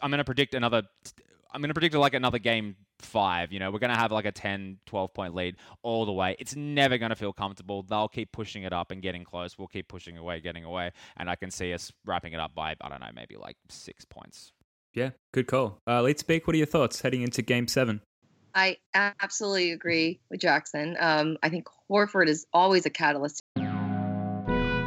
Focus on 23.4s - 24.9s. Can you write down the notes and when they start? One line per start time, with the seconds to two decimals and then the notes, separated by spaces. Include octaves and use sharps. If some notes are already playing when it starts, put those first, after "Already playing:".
23.56 G#2 E3 G3 C4 F5 F#5
24.48 D#1 B2 F3 G#3 B3 B4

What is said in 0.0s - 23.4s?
I'm gonna predict another. I'm gonna predict like another game five. You know, we're going to have like a 10, 12 point lead all the way. It's never going to feel comfortable. They'll keep pushing it up and getting close. We'll keep pushing away, getting away. And I can see us wrapping it up by, I don't know, maybe like six points. Yeah, good call. Uh, let's speak. What are your thoughts heading into game seven? I absolutely agree with Jackson. Um, I think Horford is always a catalyst.